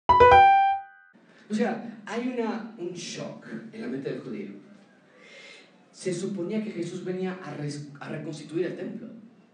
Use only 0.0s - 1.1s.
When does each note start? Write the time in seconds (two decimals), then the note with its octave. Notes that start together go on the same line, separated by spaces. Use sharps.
0.09 B5
0.20 B4
0.31 G5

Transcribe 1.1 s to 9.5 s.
O sea, hay una, un shock en la mente del judío. Se suponía que Jesús venía a, a reconstituir el templo